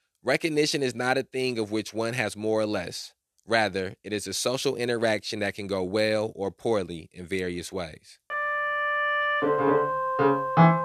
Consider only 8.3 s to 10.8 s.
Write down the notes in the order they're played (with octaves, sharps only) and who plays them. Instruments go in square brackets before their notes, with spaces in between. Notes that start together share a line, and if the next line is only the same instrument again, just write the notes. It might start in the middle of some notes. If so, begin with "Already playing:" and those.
Already playing: [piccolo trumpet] D5
[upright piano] D3 [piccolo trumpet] C5
[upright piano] C#3
D3
C#3
E3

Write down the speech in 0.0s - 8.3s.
recognition is not a thing of which one has more or less. Rather, it is a social interaction that can go well or poorly in various ways.